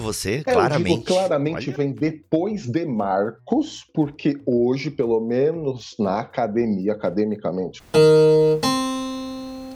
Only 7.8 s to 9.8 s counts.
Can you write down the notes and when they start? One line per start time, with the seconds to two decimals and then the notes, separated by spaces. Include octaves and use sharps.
7.94 D#3
8.63 C4